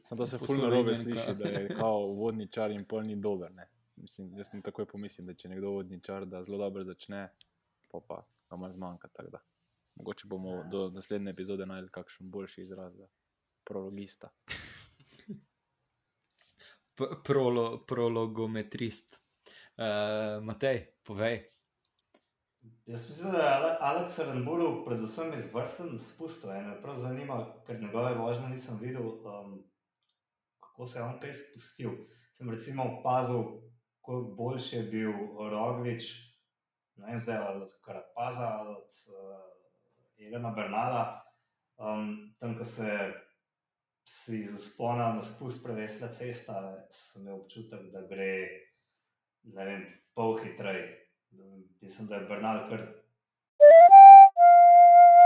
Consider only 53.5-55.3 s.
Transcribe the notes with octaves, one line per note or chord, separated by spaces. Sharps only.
D5
E5
F5
G5
F5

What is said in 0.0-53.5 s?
Sem to se fulno robe sliši, da je kao uvodničar in pol ni dober. Ne? Mislim, jaz sem takoj pomislil, da če nekdo uvodničar, da zelo dobro začne, pa pa ga mar zmanjka. Mogoče bomo do naslednje epizode najdel kakšen boljši izraz, da prologista. Prolo, prologometrist. Uh, Matej, povej. Jaz mislim, da je Aleks Renburu predvsem izvrsten spust. Me prav zanima, ker njegove vožnje nisem videl, um, kako se je on kaj spustil. Sem recimo opazil, kako boljši je bil Roglič, ne vem zdaj, od Karapaza, od uh, Elena Bernala, um, tam, ko se si iz uspona na spust prevesla cesta, sem imel občutek, da gre vem, pol hitreje. Mislim, da je Bernal kar